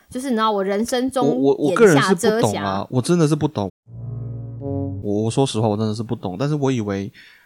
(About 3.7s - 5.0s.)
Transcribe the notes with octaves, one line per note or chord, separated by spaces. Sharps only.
A#1 C#3
G2 C#3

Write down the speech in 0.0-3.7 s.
就是你知道，我人生中我我个人是不懂啊，我真的是不懂。